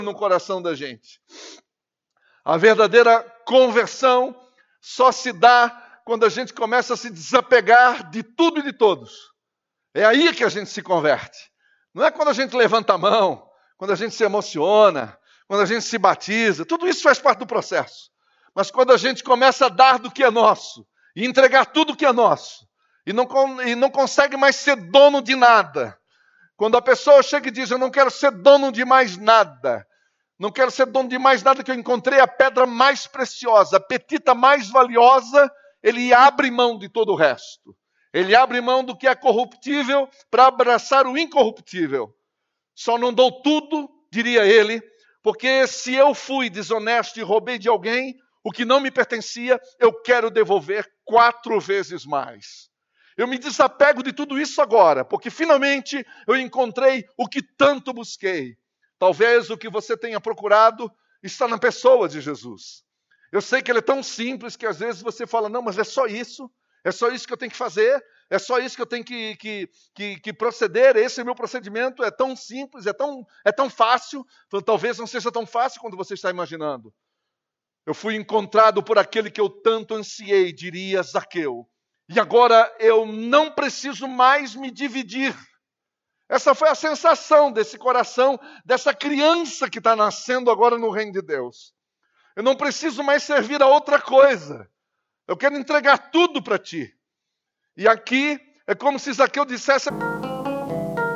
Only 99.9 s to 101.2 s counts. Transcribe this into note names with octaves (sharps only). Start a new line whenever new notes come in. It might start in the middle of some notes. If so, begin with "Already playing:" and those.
Already playing: G#1 G#2 F3 A#3
A#4
C4
C#4
G1 G2 E3
A#4